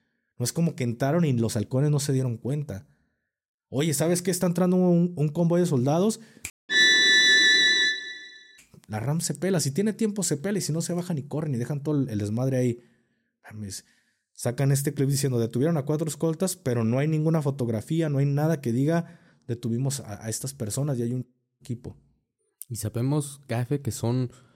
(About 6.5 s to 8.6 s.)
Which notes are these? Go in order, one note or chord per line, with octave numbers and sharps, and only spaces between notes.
A6 B6